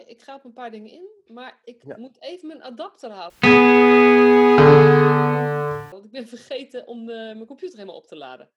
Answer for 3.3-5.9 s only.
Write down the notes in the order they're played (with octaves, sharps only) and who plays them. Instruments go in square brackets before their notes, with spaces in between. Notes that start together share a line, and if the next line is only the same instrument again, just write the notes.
[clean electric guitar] B3 [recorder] G#4
[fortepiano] D3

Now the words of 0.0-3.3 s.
Ik ga op een paar dingen in, maar ik ja. moet even mijn adapter halen.